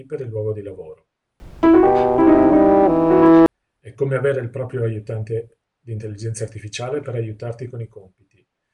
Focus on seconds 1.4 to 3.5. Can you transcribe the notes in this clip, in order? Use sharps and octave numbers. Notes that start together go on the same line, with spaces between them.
E4
F#4
B2 G4
C3 E4
D#4
E4
G3 D#4
E3
F#4
E4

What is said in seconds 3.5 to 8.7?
È come avere il proprio aiutante di intelligenza artificiale per aiutarti con i compiti,